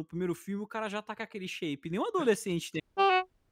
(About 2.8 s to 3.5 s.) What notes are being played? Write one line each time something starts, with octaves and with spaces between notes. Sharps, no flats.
G4
F#4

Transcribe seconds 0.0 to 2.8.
primeiro filme, o cara já tá com aquele shape. Nenhum adolescente tem